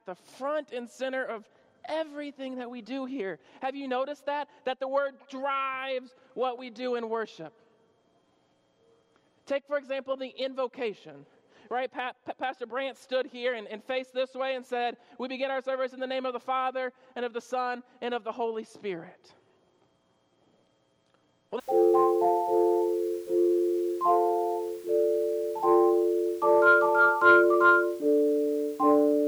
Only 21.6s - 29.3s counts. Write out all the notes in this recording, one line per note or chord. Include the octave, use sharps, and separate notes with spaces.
F4 A4 C5 G5
G5 C6
F5 A5
F4 A4 C5
F4 A4 C5
C6
F4 A4 C5 F5 A5
F4 A4 D5
A5
F4 A4 D5 G5 C6
F4 A4 D5 A5 D6
C6 F6
A5 D6
F6
A5 D6
F4 A4 D5 C6 F6
D6
C6 F6
D4 A4 D5
D4 A4 D5 G5 C6